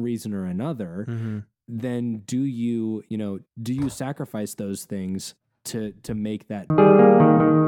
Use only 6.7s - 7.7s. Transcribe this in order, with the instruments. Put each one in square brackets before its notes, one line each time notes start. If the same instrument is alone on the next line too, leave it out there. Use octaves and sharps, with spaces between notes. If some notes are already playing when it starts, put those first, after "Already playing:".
Already playing: [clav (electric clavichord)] D#3
G3 G#4
A#3
D#3
D#3